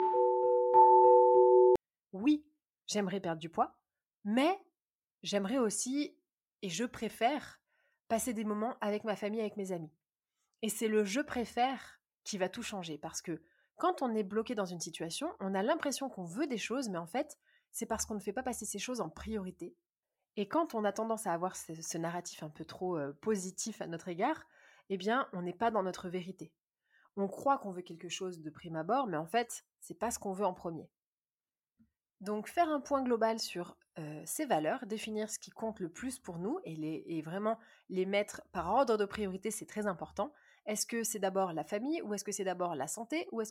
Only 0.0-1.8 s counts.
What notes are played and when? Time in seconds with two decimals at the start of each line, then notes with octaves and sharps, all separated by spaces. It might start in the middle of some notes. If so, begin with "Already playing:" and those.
Already playing: F#4 A5
0.13 B4
0.43 B4
0.73 F#4 A5
1.04 B4
1.35 F#4